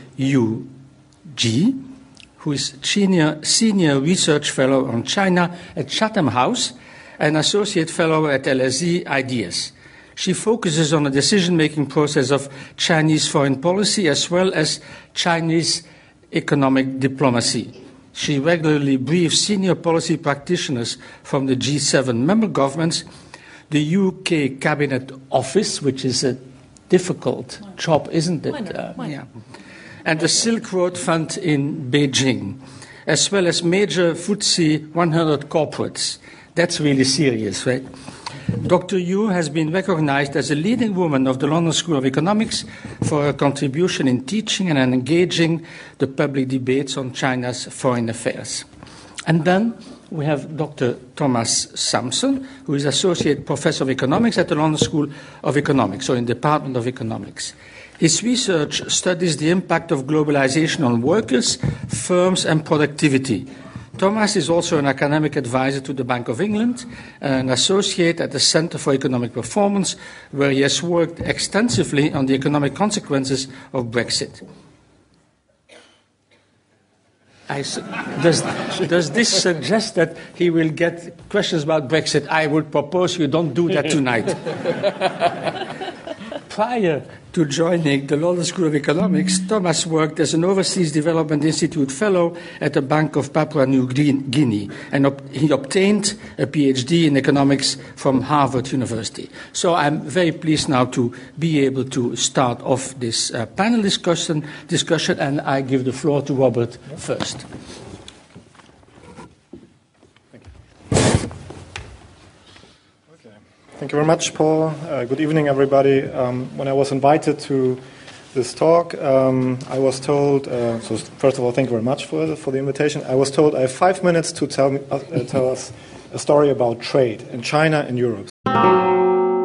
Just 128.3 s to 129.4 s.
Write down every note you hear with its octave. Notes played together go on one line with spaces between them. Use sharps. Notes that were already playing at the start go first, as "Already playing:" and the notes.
C4
A#3
F#3